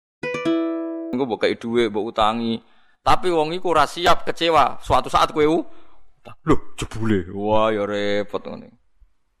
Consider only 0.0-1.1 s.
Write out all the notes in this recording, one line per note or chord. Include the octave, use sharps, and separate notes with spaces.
B4
D5
E4